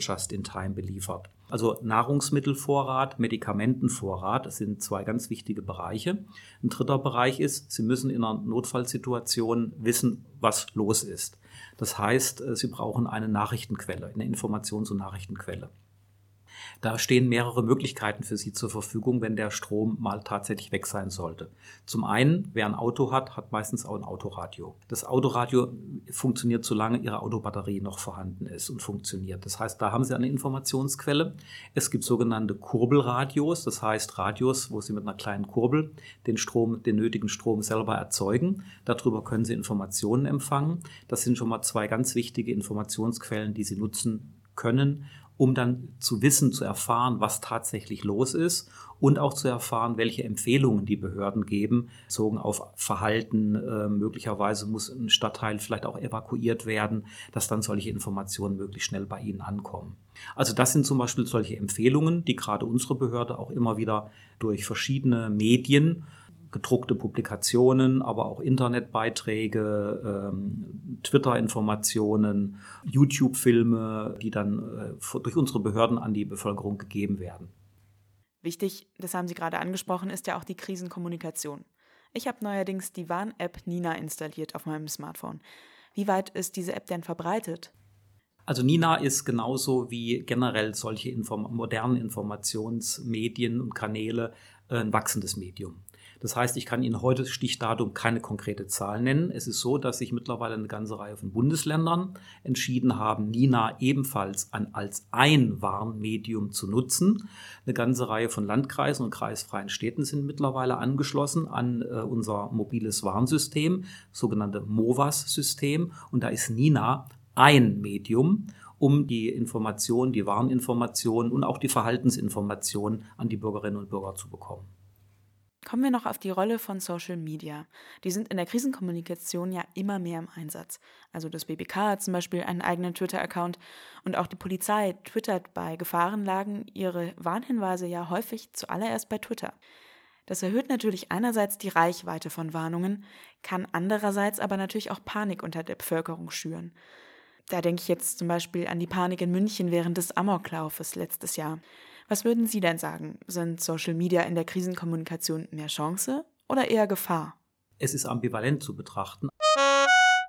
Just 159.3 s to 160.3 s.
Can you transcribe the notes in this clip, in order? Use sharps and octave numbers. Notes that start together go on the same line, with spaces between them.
D#5
C#4
F#5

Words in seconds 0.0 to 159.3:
just in time beliefert. Also Nahrungsmittelvorrat, Medikamentenvorrat, das sind zwei ganz wichtige Bereiche. Ein dritter Bereich ist, Sie müssen in einer Notfallsituation wissen, was los ist. Das heißt, äh, Sie brauchen eine Nachrichtenquelle, eine Informations- und Nachrichtenquelle. Da stehen mehrere Möglichkeiten für Sie zur Verfügung, wenn der Strom mal tatsächlich weg sein sollte. Zum einen, wer ein Auto hat, hat meistens auch ein Autoradio. Das Autoradio funktioniert, solange Ihre Autobatterie noch vorhanden ist und funktioniert. Das heißt, da haben Sie eine Informationsquelle. Es gibt sogenannte Kurbelradios, das heißt Radios, wo Sie mit einer kleinen Kurbel den Strom, den nötigen Strom selber erzeugen. Darüber können Sie Informationen empfangen. Das sind schon mal zwei ganz wichtige Informationsquellen, die Sie nutzen können, um dann zu wissen, zu erfahren, was tatsächlich los ist und auch zu erfahren, welche Empfehlungen die Behörden geben, bezogen auf Verhalten. Äh, möglicherweise muss ein Stadtteil vielleicht auch evakuiert werden, dass dann solche Informationen möglichst schnell bei Ihnen ankommen. Also das sind zum Beispiel solche Empfehlungen, die gerade unsere Behörde auch immer wieder durch verschiedene Medien gedruckte Publikationen, aber auch Internetbeiträge, ähm, Twitter-Informationen, YouTube-Filme, die dann äh, durch unsere Behörden an die Bevölkerung gegeben werden. Wichtig, das haben Sie gerade angesprochen, ist ja auch die Krisenkommunikation. Ich habe neuerdings die Warn-App Nina installiert auf meinem Smartphone. Wie weit ist diese App denn verbreitet? Also Nina ist genauso wie generell solche Inform modernen Informationsmedien und Kanäle äh, ein wachsendes Medium. Das heißt, ich kann Ihnen heute Stichdatum keine konkrete Zahl nennen. Es ist so, dass sich mittlerweile eine ganze Reihe von Bundesländern entschieden haben, Nina ebenfalls an, als ein Warnmedium zu nutzen. Eine ganze Reihe von Landkreisen und kreisfreien Städten sind mittlerweile angeschlossen an äh, unser mobiles Warnsystem, sogenannte MOVAS-System. Und da ist Nina ein Medium um die Informationen, die Warninformationen und auch die Verhaltensinformationen an die Bürgerinnen und Bürger zu bekommen. Kommen wir noch auf die Rolle von Social Media. Die sind in der Krisenkommunikation ja immer mehr im Einsatz. Also das BBK hat zum Beispiel einen eigenen Twitter-Account und auch die Polizei twittert bei Gefahrenlagen ihre Warnhinweise ja häufig zuallererst bei Twitter. Das erhöht natürlich einerseits die Reichweite von Warnungen, kann andererseits aber natürlich auch Panik unter der Bevölkerung schüren. Da denke ich jetzt zum Beispiel an die Panik in München während des Amoklaufes letztes Jahr. Was würden Sie denn sagen? Sind Social Media in der Krisenkommunikation mehr Chance oder eher Gefahr? Es ist ambivalent zu betrachten,